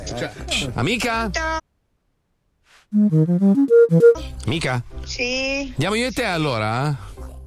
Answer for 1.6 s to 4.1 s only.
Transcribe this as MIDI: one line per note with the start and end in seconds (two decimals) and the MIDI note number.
2.93 3.07 56
3.11 3.25 51
3.27 3.37 53
3.40 3.55 55
3.56 3.64 61
3.69 3.84 70
3.90 4.00 52
4.01 4.09 70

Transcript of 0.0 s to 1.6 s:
eh. Cioè, Amica?